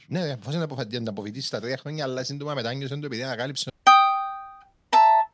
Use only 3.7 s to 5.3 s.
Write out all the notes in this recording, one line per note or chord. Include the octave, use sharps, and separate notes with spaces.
G5 D#6
E5 A5 A#5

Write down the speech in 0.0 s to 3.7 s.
ναι, αποφάσισε να αποφα- να αποφοιτήσει στα τρία χρόνια, αλλά σύντομα μετάνιωσε το επειδή ανακάλυψε